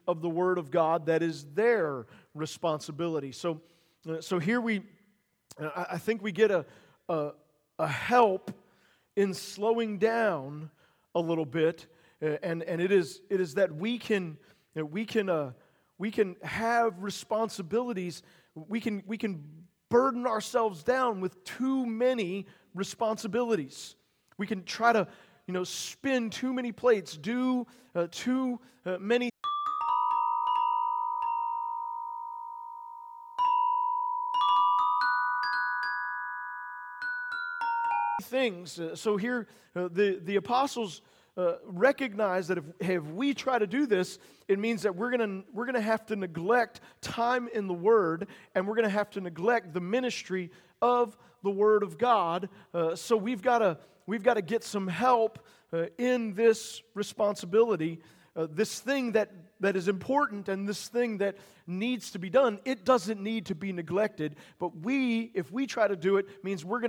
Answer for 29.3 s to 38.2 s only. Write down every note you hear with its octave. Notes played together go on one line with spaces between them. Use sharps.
D6
D#6
A#5
B5
A#5
B5
A#5
A#5
B5
A#5
B5
D6
B5
D6
D#6
F#6
G#6
F#6
G#6
F#6
F6
A#5
A#5
G#5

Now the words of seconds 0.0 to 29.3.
of the Word of God that is their responsibility. So, uh, so here we, uh, I think we get a, a, a, help in slowing down a little bit, uh, and, and it, is, it is that we can, you know, we can we can have responsibilities. We can, we can burden ourselves down with too many responsibilities. We can try to you know, spin too many plates, do uh, too uh, many